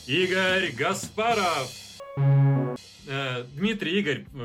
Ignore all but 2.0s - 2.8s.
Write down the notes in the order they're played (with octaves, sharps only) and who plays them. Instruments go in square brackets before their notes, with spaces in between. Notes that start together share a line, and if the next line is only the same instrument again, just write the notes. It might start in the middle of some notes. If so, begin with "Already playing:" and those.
Already playing: [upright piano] C#5
[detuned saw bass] C#3
B2